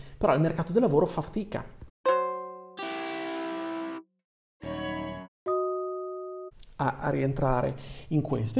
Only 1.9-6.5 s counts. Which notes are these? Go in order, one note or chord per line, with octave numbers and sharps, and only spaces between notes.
F#3 C5
E4 G4
D#1 F#2 D#4 C#5 B5
F#4 D#5 D#6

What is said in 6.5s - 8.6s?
a, a rientrare in questo.